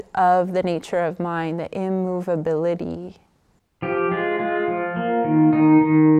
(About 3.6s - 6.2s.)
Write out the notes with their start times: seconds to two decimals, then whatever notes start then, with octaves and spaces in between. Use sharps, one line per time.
3.82 F3 G4
4.12 G#3 F4
4.39 G#3 F4
4.68 F3
4.96 A#3
5.24 D#3
5.53 D#3 D#4
5.81 D#3